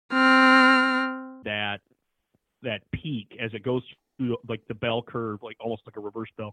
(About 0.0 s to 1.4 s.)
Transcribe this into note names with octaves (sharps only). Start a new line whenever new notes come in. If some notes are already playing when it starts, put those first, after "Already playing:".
C4 F6